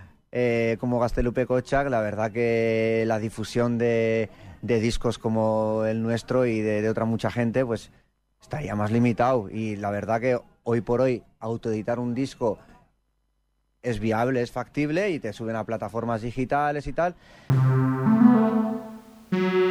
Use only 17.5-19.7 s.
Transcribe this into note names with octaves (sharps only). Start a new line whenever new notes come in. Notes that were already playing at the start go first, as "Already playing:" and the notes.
Already playing: C3
A3
B3
A3
F#3